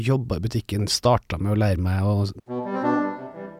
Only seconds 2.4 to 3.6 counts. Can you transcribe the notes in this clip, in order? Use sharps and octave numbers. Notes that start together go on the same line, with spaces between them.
B2
G3
C4
B2 D4
G3
C3
E3 G3